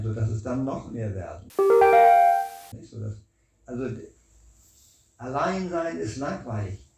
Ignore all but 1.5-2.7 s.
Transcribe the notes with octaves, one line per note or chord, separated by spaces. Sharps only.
G4
A#4
G5
F5
G5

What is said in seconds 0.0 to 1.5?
sodass es dann noch mehr werden.